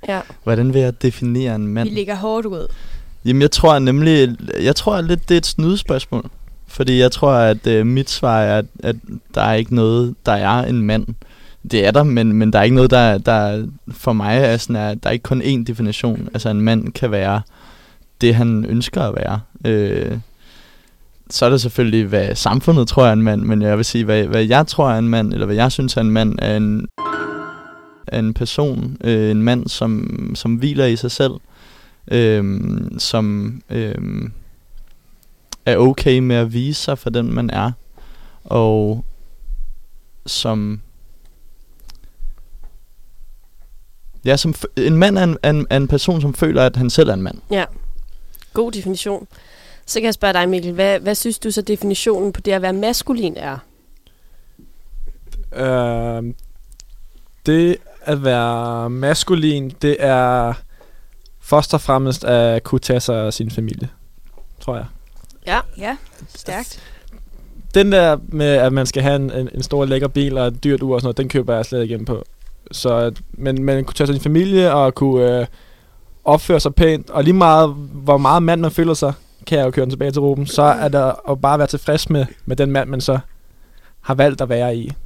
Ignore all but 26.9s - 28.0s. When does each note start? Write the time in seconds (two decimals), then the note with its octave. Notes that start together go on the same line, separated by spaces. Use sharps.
26.98 C6
27.05 E6
27.13 F#6
27.20 F6